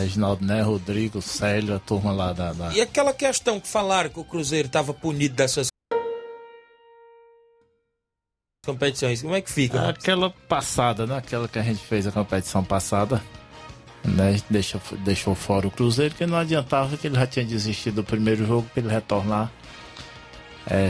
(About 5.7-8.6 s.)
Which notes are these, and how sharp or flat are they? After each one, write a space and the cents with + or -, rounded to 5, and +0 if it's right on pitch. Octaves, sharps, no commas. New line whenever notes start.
A#4 -5